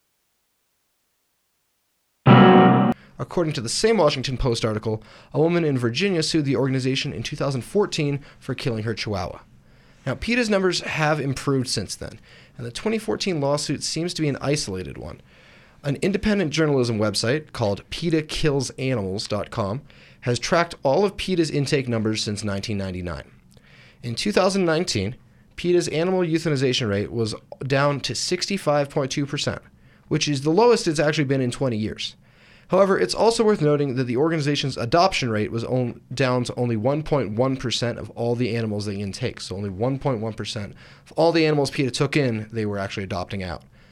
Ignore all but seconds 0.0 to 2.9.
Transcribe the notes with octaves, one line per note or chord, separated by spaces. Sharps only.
C3 F#3 G3 A#3 C4 F#4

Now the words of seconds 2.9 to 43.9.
According to the same Washington Post article, a woman in Virginia sued the organization in 2014 for killing her chihuahua. Now, PETA's numbers have improved since then, and the 2014 lawsuit seems to be an isolated one. An independent journalism website called PETAKillsAnimals.com has tracked all of PETA's intake numbers since 1999. In 2019, PETA's animal euthanization rate was down to 65.2%, which is the lowest it's actually been in 20 years. However, it's also worth noting that the organization's adoption rate was on, down to only 1.1% of all the animals they intake. So only 1.1% of all the animals PETA took in, they were actually adopting out.